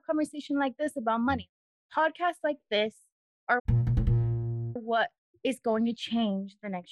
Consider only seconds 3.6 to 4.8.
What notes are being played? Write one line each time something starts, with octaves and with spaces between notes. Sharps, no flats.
A#2
A#2
A2
A#2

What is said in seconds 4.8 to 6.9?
what is going to change the next